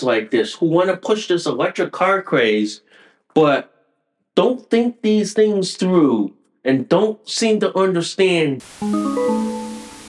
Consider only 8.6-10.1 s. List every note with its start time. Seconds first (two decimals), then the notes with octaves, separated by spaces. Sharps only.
8.82 G#3
8.93 D#4
9.05 C#4
9.17 B4
9.28 A3